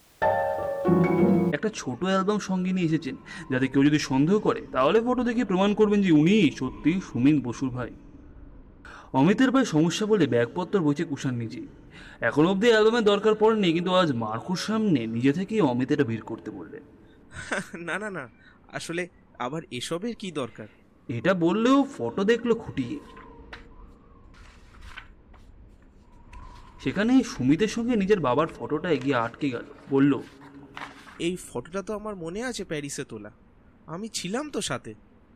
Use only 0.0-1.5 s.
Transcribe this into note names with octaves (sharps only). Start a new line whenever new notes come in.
C#5 D#5 F5 G5 A5 A6
C#5 D5
E3 F3 C#4 F4 F#4
E3 F#4 C#7
F#3 A#3 B3 F4
E3 F3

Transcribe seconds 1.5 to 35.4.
একটা ছোট অ্যালবাম সঙ্গে নিয়ে এসেছেন। যাতে কেউ যদি সন্দেহ করে তাহলে ফটো দেখে প্রমাণ করবেন যে উনি সত্যি সুমিত বসুর ভাই। অমিতের ভাই সমস্যা বলে ব্যাগপত্র বইছে কুষাণ নিজে। এখন অবধি অ্যালবামের দরকার পড়েনি কিন্তু আজ মার্কুর সামনে নিজে থেকেই অমিত এটা বের করতে বললেন। না না না আসলে আবার এসবের কি দরকার? এটা বললেও ফটো দেখল খুঁটিয়ে। সেখানে সুমিতের সঙ্গে নিজের বাবার ফটোটা এগিয়ে আটকে গেল বলল এই ফটোটা তো আমার মনে আছে প্যারিসে তোলা। আমি ছিলাম তো সাথে।